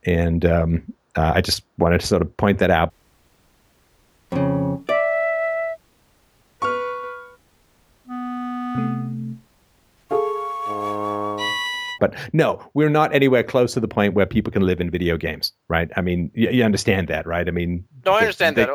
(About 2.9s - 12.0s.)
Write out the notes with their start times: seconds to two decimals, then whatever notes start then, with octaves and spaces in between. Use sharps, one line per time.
4.32 F2 C#3
4.89 D5 E5
6.62 B4 C#6 F6
8.08 B3
8.75 C3 A3
10.11 G#4 A4 F5 C#6
10.67 G#2
11.39 B5